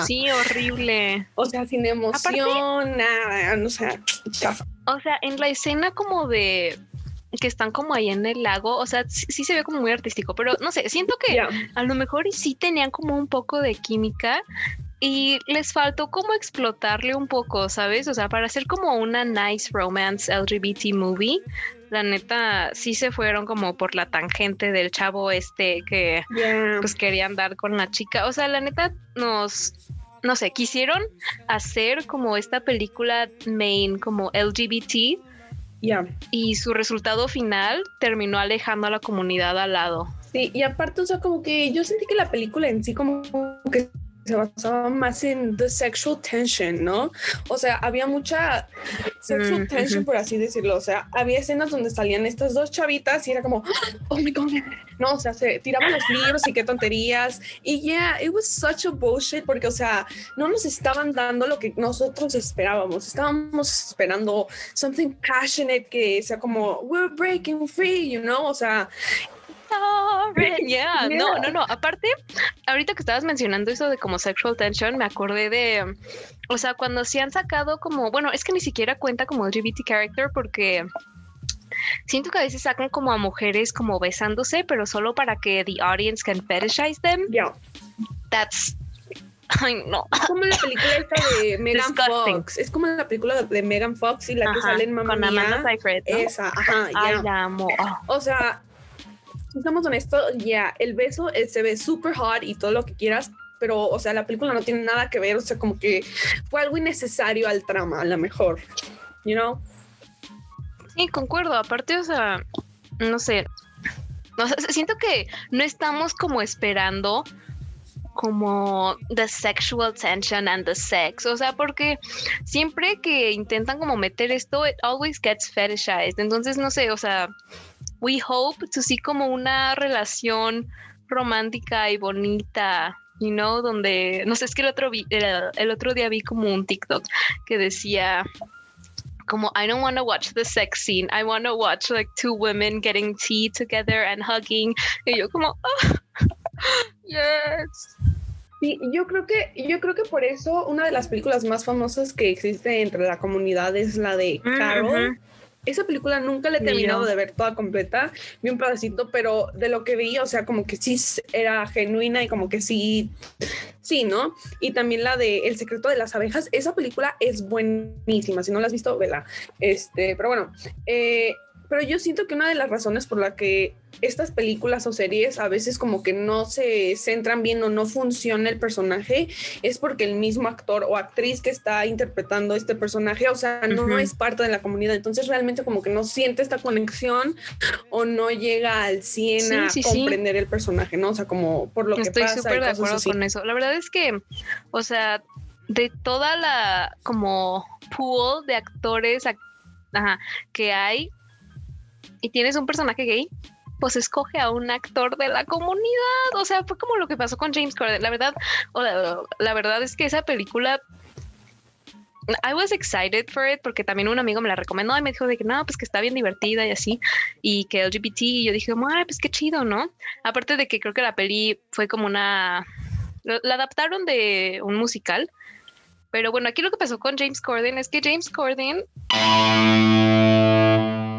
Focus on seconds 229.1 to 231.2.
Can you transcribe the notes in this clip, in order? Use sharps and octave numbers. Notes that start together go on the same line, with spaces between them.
A2 B5